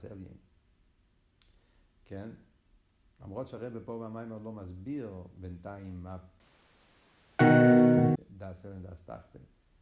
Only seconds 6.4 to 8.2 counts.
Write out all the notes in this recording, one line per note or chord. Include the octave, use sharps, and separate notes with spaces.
B2 D#3 F#4 F#5